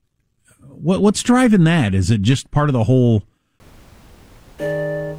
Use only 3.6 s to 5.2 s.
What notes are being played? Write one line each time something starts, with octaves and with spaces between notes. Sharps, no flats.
D#3 G#4 D5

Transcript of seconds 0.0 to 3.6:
what, what's driving that? Is it just part of the whole